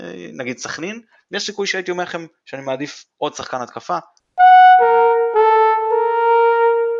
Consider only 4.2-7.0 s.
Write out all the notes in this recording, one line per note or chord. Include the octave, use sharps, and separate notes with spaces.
F#5
A#4
A4
A#4